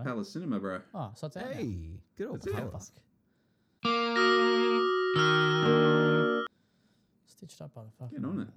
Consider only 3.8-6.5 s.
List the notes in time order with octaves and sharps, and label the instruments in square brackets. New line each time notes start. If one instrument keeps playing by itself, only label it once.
[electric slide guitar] A#3 [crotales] D6
[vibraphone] F#4 [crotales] D#6 F6 A#6
[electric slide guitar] D#3 [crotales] E6 F6
[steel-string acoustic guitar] A#3 D4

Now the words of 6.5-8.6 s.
Stitched up by the fucking Get on it.